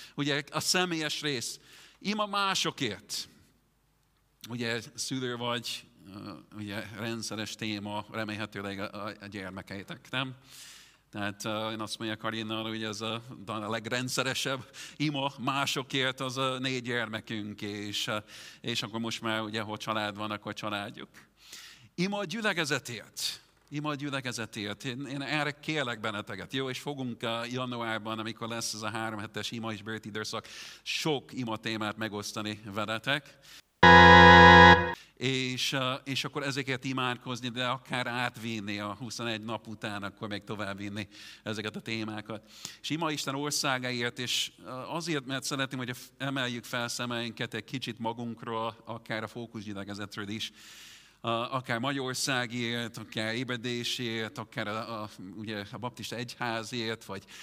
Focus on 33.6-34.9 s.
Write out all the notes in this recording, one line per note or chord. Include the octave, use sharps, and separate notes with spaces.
F2 B4 G#5 A#5